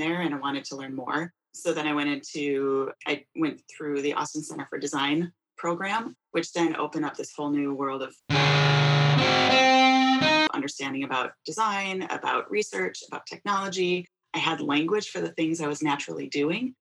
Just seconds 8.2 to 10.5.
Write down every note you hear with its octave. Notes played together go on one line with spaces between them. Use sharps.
D3 G#4
C4 F#4
C4
D#4